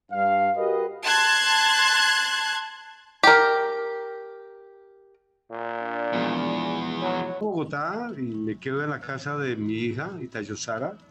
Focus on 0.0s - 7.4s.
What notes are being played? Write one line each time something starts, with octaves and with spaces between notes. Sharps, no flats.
G2 F5
F#4 G4 A#4 B4 D#5
A5 C6 F#6 G#6
G4 A#4
A#2
D4
E2 B2 F3 G#3
F#3 C#5